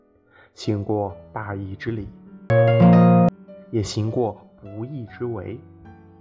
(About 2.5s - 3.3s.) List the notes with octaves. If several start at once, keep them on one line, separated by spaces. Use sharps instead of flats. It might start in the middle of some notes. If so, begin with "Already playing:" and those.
Already playing: A#2 C#5
F5
F3 A#3
D#5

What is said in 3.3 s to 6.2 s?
也行过不义之为。